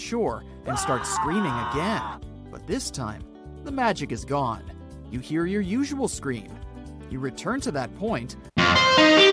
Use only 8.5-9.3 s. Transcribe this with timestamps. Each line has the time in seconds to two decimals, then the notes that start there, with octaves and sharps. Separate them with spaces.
8.58 F2
8.75 C5
8.98 D#4
9.17 G4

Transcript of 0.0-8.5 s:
shore and start screaming again. But this time, the magic is gone. You hear your usual scream. You return to that point,